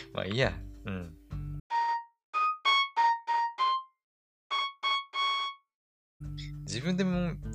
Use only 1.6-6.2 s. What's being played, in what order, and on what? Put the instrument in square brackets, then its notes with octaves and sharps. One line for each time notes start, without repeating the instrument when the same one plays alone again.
[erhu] A#5
D#6
C#6
A#5
A#5
C6
C#6
C#6
C#6